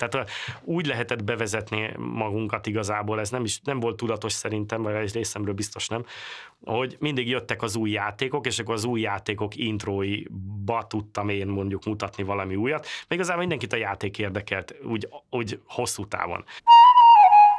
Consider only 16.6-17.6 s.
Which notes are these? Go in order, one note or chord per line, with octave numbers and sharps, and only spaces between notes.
A#5
B5
B5
A#5
G#5
F#5
G#5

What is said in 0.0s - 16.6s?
Tehát úgy lehetett bevezetni magunkat igazából, ez nem, is, nem volt tudatos szerintem, vagy egy részemről biztos nem, hogy mindig jöttek az új játékok, és akkor az új játékok intróiba tudtam én mondjuk mutatni valami újat. Még igazából mindenkit a játék érdekelt, úgy, úgy hosszú távon.